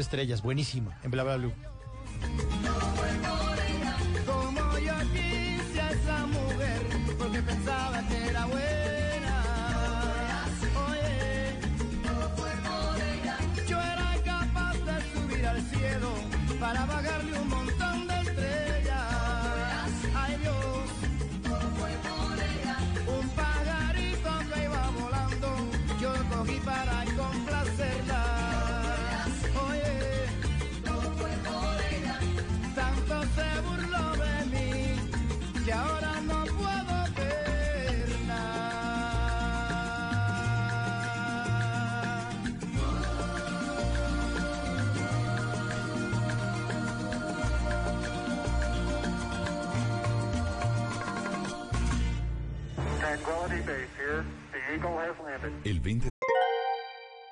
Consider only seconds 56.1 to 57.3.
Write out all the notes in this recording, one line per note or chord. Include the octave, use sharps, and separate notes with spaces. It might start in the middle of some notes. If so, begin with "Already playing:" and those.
C5
A#4
F#5
G5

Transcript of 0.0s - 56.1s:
estrellas, buenísima, en Bla Bla Blue. Como yo quise a esa mujer porque pensaba que era buena. Oye, yo era capaz de subir al cielo para bajarle 20